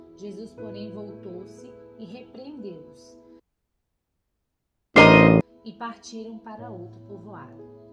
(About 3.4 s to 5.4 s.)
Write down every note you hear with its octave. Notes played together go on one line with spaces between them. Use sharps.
A1 D4 A#4 C5 D#5 A#5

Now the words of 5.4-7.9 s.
e partiram para outro povoado.